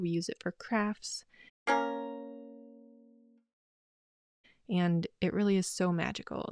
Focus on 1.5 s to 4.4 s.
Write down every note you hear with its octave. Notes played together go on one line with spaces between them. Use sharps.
A#3 C#4 A#4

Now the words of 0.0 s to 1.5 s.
We use it for crafts.